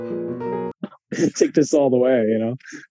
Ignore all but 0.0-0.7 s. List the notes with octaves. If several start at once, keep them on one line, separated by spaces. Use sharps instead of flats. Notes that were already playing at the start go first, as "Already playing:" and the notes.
Already playing: A#2 B4
F3 G#3
B2
A#4
F#3
G#4